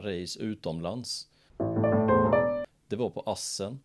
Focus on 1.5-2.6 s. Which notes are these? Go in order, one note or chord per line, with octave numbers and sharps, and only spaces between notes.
A1
A2
D5
A2
E2 C5
E1
D5